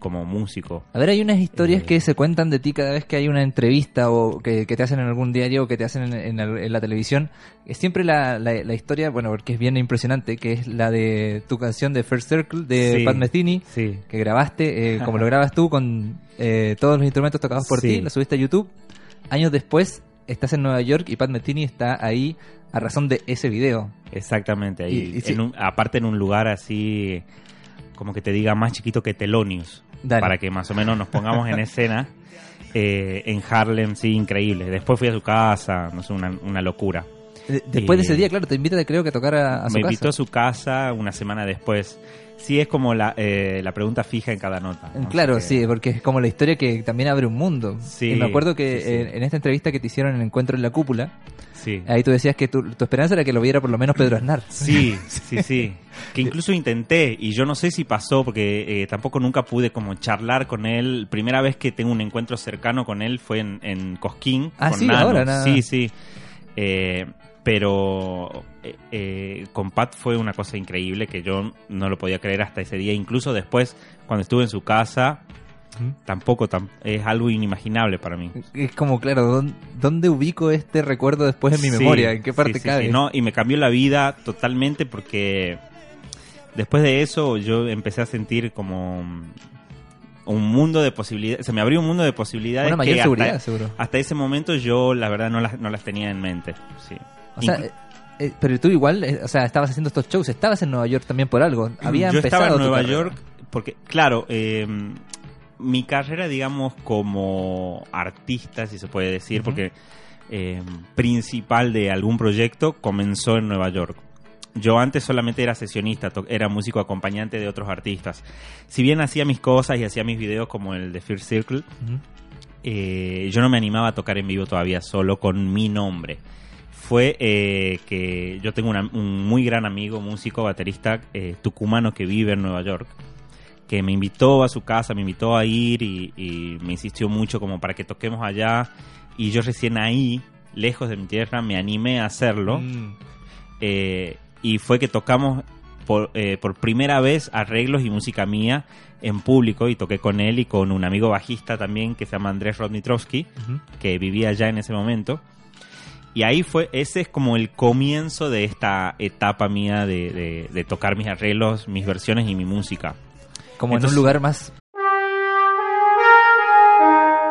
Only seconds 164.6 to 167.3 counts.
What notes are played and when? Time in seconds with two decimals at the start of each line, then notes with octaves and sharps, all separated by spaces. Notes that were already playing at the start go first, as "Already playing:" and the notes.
164.76 G4
165.57 G#4
165.97 A#4
166.38 G#4
166.78 D#4